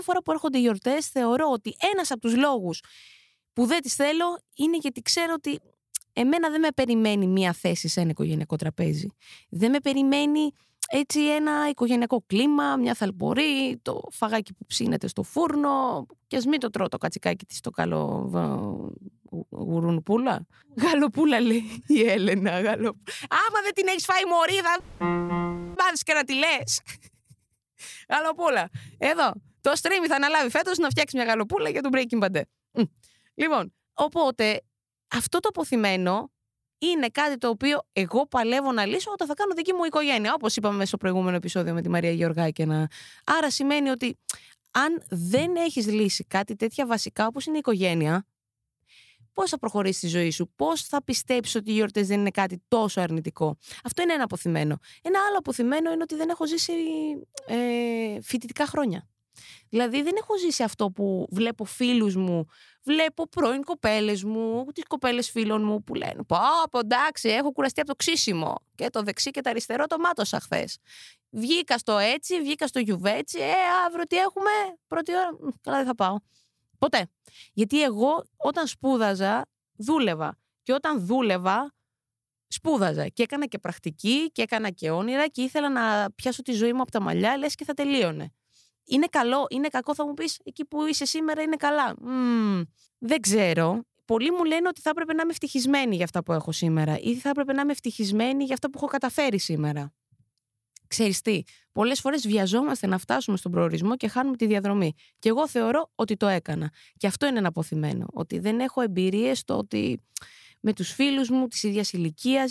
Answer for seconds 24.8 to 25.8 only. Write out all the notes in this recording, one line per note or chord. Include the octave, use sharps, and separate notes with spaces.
F3
F3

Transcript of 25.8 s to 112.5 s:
μάθεις και να τη λες. Γαλοπούλα. Εδώ. Το stream θα αναλάβει φέτος να φτιάξει μια γαλοπούλα για τον Breaking Bad. Λοιπόν, οπότε αυτό το αποθυμένο είναι κάτι το οποίο εγώ παλεύω να λύσω όταν θα κάνω δική μου οικογένεια. Όπως είπαμε στο προηγούμενο επεισόδιο με τη Μαρία Γεωργάκη. Να... Άρα σημαίνει ότι αν δεν έχεις λύσει κάτι τέτοια βασικά όπως είναι η οικογένεια, πώς θα προχωρήσει τη ζωή σου, πώς θα πιστέψεις ότι οι γιορτές δεν είναι κάτι τόσο αρνητικό; Αυτό είναι ένα αποθυμένο. Ένα άλλο αποθυμένο είναι ότι δεν έχω ζήσει ε, φοιτητικά χρόνια. Δηλαδή δεν έχω ζήσει αυτό που βλέπω φίλους μου, βλέπω πρώην κοπέλες μου, τις κοπέλες φίλων μου που λένε Πω, πω εντάξει, έχω κουραστεί από το ξύσιμο. Και το δεξί και το αριστερό το μάτωσα χθες. Βγήκα στο έτσι, βγήκα στο γιουβέτσι, ε, αύριο τι έχουμε, πρώτη ώρα, καλά δεν θα πάω. Ποτέ. Γιατί εγώ όταν σπούδαζα, δούλευα. Και όταν δούλευα, σπούδαζα. Και έκανα και πρακτική και έκανα και όνειρα και ήθελα να πιάσω τη ζωή μου από τα μαλλιά, λες και θα τελείωνε. Είναι καλό, είναι κακό, θα μου πεις εκεί που είσαι σήμερα είναι καλά. δεν ξέρω. Πολλοί μου λένε ότι θα έπρεπε να είμαι ευτυχισμένη για αυτά που έχω σήμερα ή θα έπρεπε να είμαι ευτυχισμένη για αυτά που έχω καταφέρει σήμερα. Ξέρεις τι, πολλές φορές βιαζόμαστε να φτάσουμε στον προορισμό και χάνουμε τη διαδρομή. Και εγώ θεωρώ ότι το έκανα. Και αυτό είναι ένα αποθυμένο. Ότι δεν έχω εμπειρίες στο ότι με τους φίλους μου της ίδιας ηλικίας,